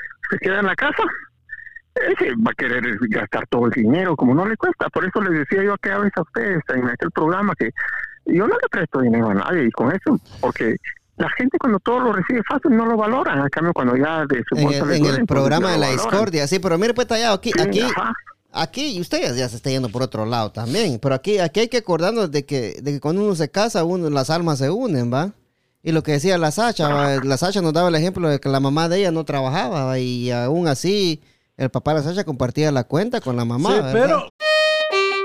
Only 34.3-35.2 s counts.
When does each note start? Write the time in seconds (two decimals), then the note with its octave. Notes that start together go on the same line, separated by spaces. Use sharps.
34.42 D#5
34.92 G4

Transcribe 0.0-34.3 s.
se queda en la casa, ese va a querer gastar todo el dinero, como no le cuesta. Por eso les decía yo aquella vez a ustedes en aquel programa que yo no le presto dinero a nadie y con eso, porque la gente cuando todo lo recibe fácil no lo valora. En cambio, cuando ya de su En bolsa el, le en el duele, programa de la valoran. discordia, sí, pero mire pues tallado, aquí, Sí, aquí, ajá. aquí, y usted ya, ya se está yendo por otro lado también, pero aquí, aquí hay que acordarnos de que, de que cuando uno se casa, uno, las almas se unen, ¿va? Y lo que decía la Sacha, ¿va? la Sacha nos daba el ejemplo de que la mamá de ella no trabajaba, ¿va? y aún así el papá de la Sacha compartía la cuenta con la mamá. Sí, ¿verdad?